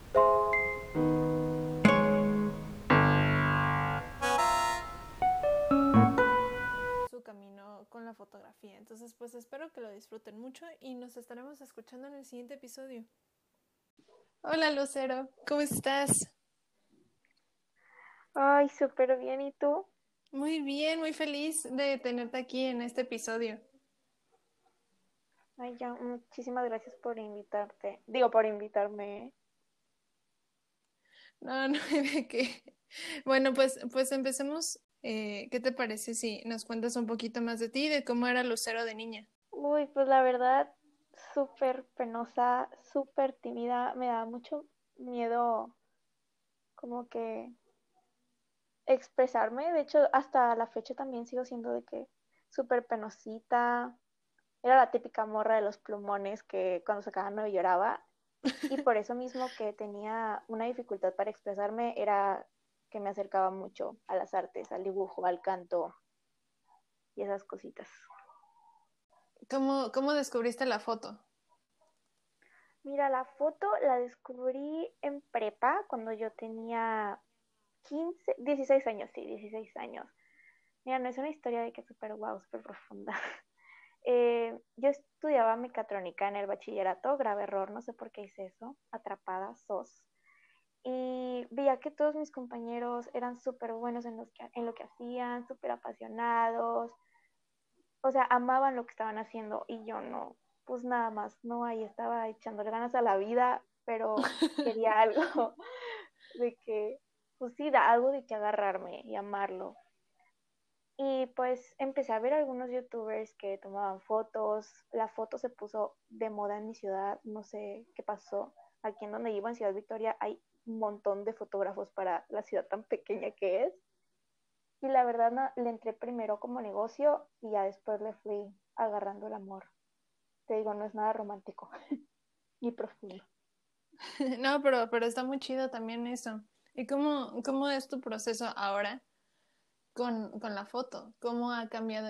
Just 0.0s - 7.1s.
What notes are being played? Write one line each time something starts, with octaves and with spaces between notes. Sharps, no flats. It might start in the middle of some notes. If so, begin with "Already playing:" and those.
G#4 C5 E5 C6
C7
D#3 B3
G#3 C#5
G1
B3 C#4 G#5
F4 E5 A#5
F#5
D5
C#4 E6
A2 A#3 F#5 C#6
B4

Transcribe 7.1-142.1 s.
su camino con la fotografía. Entonces, pues espero que lo disfruten mucho y nos estaremos escuchando en el siguiente episodio. Hola Lucero, ¿cómo estás? Ay, súper bien, ¿y tú? Muy bien, muy feliz de tenerte aquí en este episodio. Ay, ya, muchísimas gracias por invitarte. Digo, por invitarme. No, no hay de qué. Bueno, pues, pues empecemos. Eh, ¿qué te parece si nos cuentas un poquito más de ti, de cómo era Lucero de niña? Uy, pues la verdad, súper penosa, súper tímida. Me da mucho miedo como que expresarme. De hecho, hasta la fecha también sigo siendo de que súper penosita. Era la típica morra de los plumones que cuando sacaba no lloraba. Y por eso mismo que tenía una dificultad para expresarme era que me acercaba mucho a las artes, al dibujo, al canto y esas cositas. ¿Cómo, cómo descubriste la foto? Mira, la foto la descubrí en prepa cuando yo tenía 15, 16 años, sí, 16 años. Mira, no es una historia de que súper guau, súper profunda. Eh, yo estudiaba mecatrónica en el bachillerato, grave error, no sé por qué hice eso, atrapada, sos. Y veía que todos mis compañeros eran súper buenos en, en lo que hacían, súper apasionados, o sea, amaban lo que estaban haciendo y yo no, pues nada más, no, ahí estaba echándole ganas a la vida, pero quería algo de que, pues sí, da algo de que agarrarme y amarlo. Y pues empecé a ver algunos youtubers que tomaban fotos, la foto se puso de moda en mi ciudad, no sé qué pasó. Aquí en donde vivo, en Ciudad Victoria, hay un montón de fotógrafos para la ciudad tan pequeña que es. Y la verdad le entré primero como negocio y ya después le fui agarrando el amor. Te digo, no es nada romántico ni profundo. No, pero, pero está muy chido también eso. ¿Y cómo, cómo es tu proceso ahora con, con la foto? ¿Cómo ha cambiado